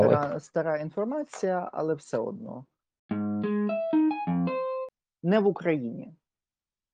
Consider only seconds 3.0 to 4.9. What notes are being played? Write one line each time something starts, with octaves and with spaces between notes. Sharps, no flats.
G#2
G#3
E5
D#4
G#5
F2
C5